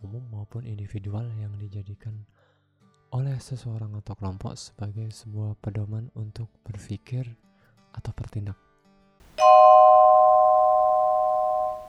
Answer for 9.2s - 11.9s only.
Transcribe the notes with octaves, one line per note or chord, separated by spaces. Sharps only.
D#5 F#5 C6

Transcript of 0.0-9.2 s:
umum maupun individual yang dijadikan oleh seseorang atau kelompok sebagai sebuah pedoman untuk berpikir atau bertindak.